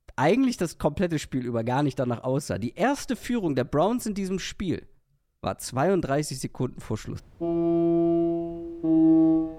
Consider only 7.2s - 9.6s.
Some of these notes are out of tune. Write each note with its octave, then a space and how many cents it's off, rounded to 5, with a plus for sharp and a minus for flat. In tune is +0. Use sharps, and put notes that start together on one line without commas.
E3 +35
E3 -45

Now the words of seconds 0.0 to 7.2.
eigentlich das komplette Spiel über gar nicht danach aussah. Die erste Führung der Browns in diesem Spiel war 32 Sekunden vor Schluss.